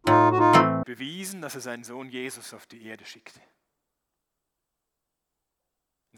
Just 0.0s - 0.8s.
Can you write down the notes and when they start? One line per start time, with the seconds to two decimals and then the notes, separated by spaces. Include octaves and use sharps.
0.07 A2 D#4 F4
0.31 F#4
0.38 D#4 F4
0.53 E3 A3 C4